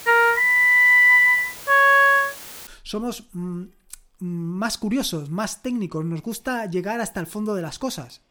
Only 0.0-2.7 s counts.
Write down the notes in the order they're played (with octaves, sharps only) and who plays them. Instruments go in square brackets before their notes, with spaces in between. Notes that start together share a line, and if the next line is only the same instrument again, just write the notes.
[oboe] A#4
B5
C#5